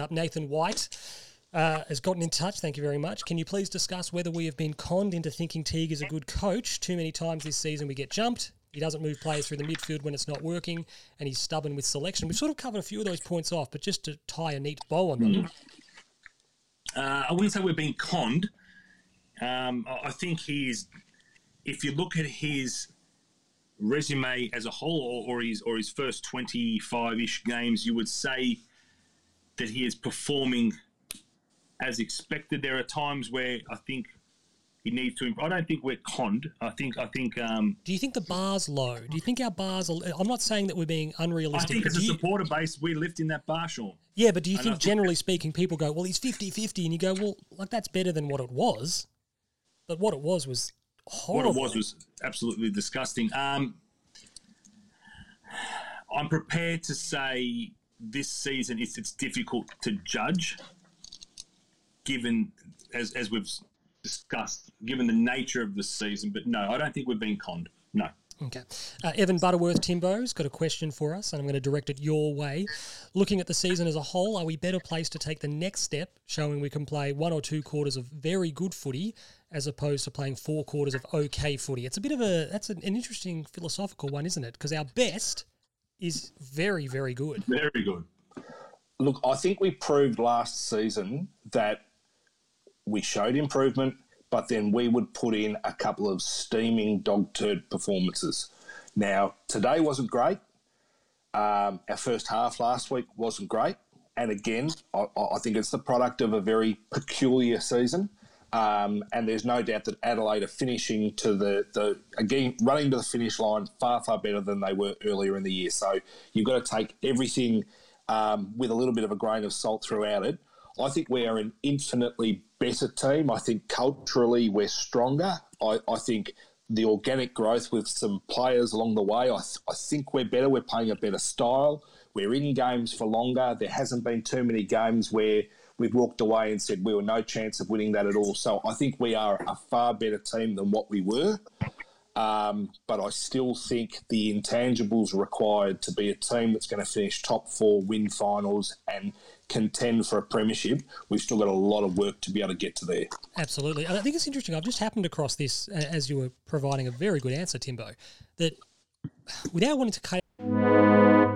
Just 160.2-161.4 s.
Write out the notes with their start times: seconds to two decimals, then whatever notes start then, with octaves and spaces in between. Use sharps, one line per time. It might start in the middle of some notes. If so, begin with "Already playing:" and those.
160.41 G#2 B3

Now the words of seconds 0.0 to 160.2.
up. Nathan White uh, has gotten in touch. Thank you very much. Can you please discuss whether we have been conned into thinking Teague is a good coach? Too many times this season we get jumped. He doesn't move players through the midfield when it's not working, and he's stubborn with selection. We've sort of covered a few of those points off, but just to tie a neat bow on them. Uh, I wouldn't say we're being conned. Um, I think he's, if you look at his resume as a whole, or, or his or his first twenty five ish games, you would say that he is performing as expected. There are times where I think he needs to. Improve. I don't think we're conned. I think I think um, Do you think the bar's low? Do you think our bars are? I'm not saying that we're being unrealistic. I think as a you- supporter base, we're in that bar, Sean. Yeah, but do you think generally speaking, people go, well, he's 50 50, and you go, well, like that's better than what it was. But what it was was horrible. what it was was absolutely disgusting. Um, I'm prepared to say this season it's it's difficult to judge, given as as we've discussed, given the nature of the season. But no, I don't think we've been conned. No. Okay. Uh, Evan Butterworth Timbo's got a question for us, and I'm going to direct it your way. Looking at the season as a whole, are we better placed to take the next step, showing we can play one or two quarters of very good footy as opposed to playing four quarters of okay footy? It's a bit of a that's an, an interesting philosophical one, isn't it? Because our best is very, very good. Very good. Look, I think we proved last season that we showed improvement, but then we would put in a couple of steaming dog turd performances. Now, today wasn't great. Um, our first half last week wasn't great. And again, I, I think it's the product of a very peculiar season. Um, and there's no doubt that Adelaide are finishing to the, the again running to the finish line far far better than they were earlier in the year. So you've got to take everything um, with a little bit of a grain of salt throughout it. I think we are an infinitely better team. I think culturally we're stronger. I, I think the organic growth with some players along the way, I, th- I think we're better. We're playing a better style. We're in games for longer. There hasn't been too many games where we've walked away and said we were no chance of winning that at all. So I think we are a far better team than what we were. Um, but I still think the intangibles required to be a team that's going to finish top four, win finals, and contend for a premiership, we've still got a lot of work to be able to get to there. Absolutely. And I think it's interesting. I've just happened across this as you were providing a very good answer, Timbo, that without wanting to cut